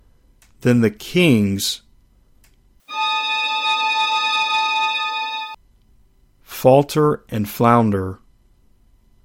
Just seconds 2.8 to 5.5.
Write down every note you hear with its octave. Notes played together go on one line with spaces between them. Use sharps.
A5 D#6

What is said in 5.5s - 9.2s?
falter and flounder